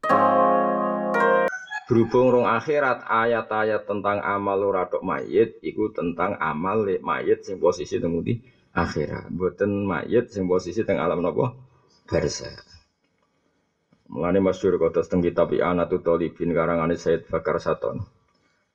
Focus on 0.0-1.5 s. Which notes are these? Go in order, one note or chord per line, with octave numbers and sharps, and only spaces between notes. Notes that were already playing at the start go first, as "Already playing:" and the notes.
D#5
G#2 F3 G#3 C4 C#5
A#4
C5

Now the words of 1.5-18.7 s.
Berhubung rong akhirat ayat-ayat tentang amal ora tok mayit iku tentang amal le mayit sing posisi teng akhirat. Mboten mayit sing posisi teng alam napa? Barza. Mulane masyhur kotos teng kitab Anatu Talibin karangane Said Bakar Saton.